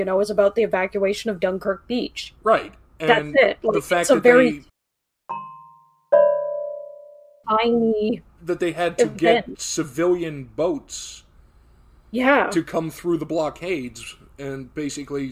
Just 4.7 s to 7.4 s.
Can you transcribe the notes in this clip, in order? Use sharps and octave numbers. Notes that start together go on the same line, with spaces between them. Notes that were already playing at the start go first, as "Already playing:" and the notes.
A#5 C6
C#5 D5 E5 B5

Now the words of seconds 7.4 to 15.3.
tiny. that they had to get civilian boats Yeah, to come through the blockades and basically